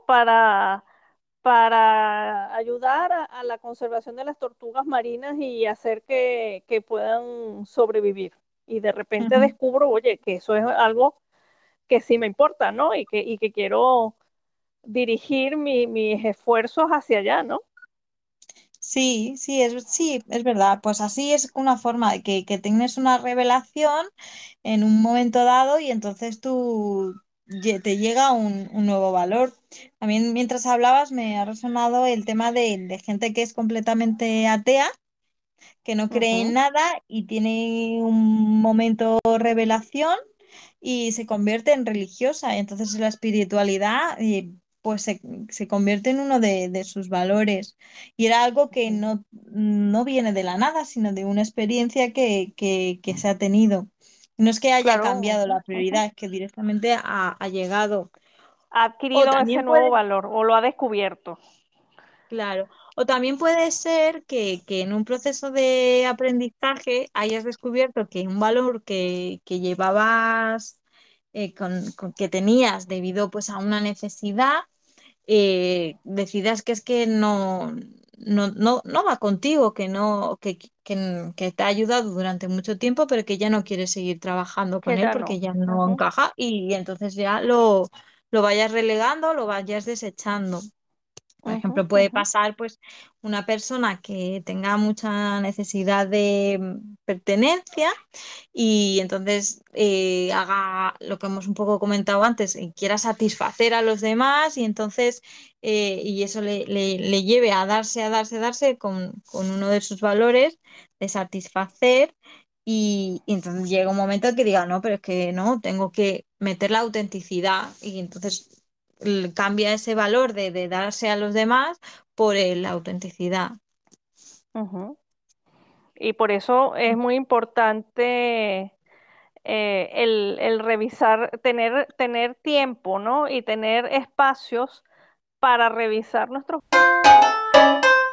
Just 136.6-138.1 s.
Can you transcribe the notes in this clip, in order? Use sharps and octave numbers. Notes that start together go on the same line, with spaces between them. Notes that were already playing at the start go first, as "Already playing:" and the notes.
F4 C5
C3 G#4 F#5
A4
C#4 E4 D5 D#5
C5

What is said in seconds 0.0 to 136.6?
para para ayudar a, la conservación de las tortugas marinas y hacer que, puedan sobrevivir. Y de repente descubro, oye, que eso es algo que sí me importa, ¿no? Y que, y que quiero dirigir mis esfuerzos hacia allá, ¿no? Sí, sí, es, sí, es verdad. Pues así es una forma de que, que tengas una revelación en un momento dado y entonces tú, te llega un, nuevo valor. También mientras hablabas me ha resonado el tema de, gente que es completamente atea, que no cree en nada y tiene un momento revelación y se convierte en religiosa. Entonces la espiritualidad eh, pues se, convierte en uno de, sus valores. Y era algo que no, no, viene de la nada, sino de una experiencia que, que se ha tenido. No es que haya cambiado la prioridad, es que directamente ha, llegado. Ha adquirido ese nuevo valor o lo ha descubierto. Claro. O también puede ser que, en un proceso de aprendizaje hayas descubierto que un valor que, llevabas, eh, con, que tenías debido pues, a una necesidad, eh, decidas que es que no, no, no, no va contigo, que no, que, que, te ha ayudado durante mucho tiempo, pero que ya no quieres seguir trabajando con él porque ya no encaja y, entonces ya lo, lo vayas relegando, lo vayas desechando. Por ejemplo, puede pasar pues una persona que tenga mucha necesidad de mm, pertenencia y entonces eh, haga lo que hemos un poco comentado antes, y quiera satisfacer a los demás y entonces eh, y eso le, lleve a darse, a darse, a darse con, con uno de sus valores de satisfacer y, y, entonces llega un momento que diga, no, pero es que no, tengo que meter la autenticidad y entonces cambia ese valor de, darse a los demás por la autenticidad. Y por eso es muy importante eh, el, revisar, tener, tener tiempo, ¿no? Y tener espacios para revisar nuestros